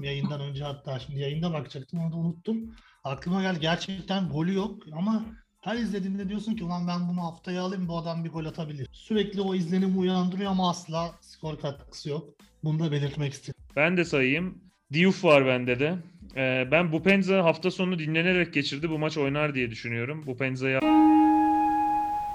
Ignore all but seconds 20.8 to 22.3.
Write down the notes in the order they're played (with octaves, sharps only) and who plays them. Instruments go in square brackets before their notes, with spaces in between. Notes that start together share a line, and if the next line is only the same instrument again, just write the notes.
[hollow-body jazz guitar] D#4 [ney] G#5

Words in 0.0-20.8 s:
yayından önce hatta şimdi yayında bakacaktım onu da unuttum. Aklıma geldi gerçekten golü yok ama her izlediğinde diyorsun ki ulan ben bunu haftaya alayım bu adam bir gol atabilir. Sürekli o izlenimi uyandırıyor ama asla skor katkısı yok. Bunu da belirtmek istedim. ben de sayayım. Diouf var bende de. Ee, ben Bupenza hafta sonu dinlenerek geçirdi. Bu maç oynar diye düşünüyorum. Bupenza'yı